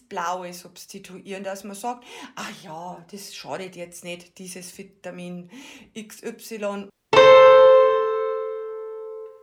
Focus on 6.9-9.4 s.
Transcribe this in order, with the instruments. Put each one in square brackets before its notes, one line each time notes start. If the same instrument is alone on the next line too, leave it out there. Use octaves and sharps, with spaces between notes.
[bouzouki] A4 C5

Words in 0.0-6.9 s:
Blaue substituieren, dass man sagt, ah ja, das schadet jetzt nicht, dieses Vitamin XY